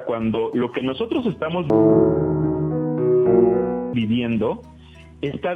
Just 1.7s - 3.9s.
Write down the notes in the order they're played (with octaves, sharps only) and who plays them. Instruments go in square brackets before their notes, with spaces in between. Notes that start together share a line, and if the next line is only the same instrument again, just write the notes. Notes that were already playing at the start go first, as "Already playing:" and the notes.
Already playing: [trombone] A2 [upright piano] D#3
[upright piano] E1
D#3
D#3
B3
B2
[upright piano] B1 [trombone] A#2
[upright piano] B3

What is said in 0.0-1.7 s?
cuando lo que nosotros estamos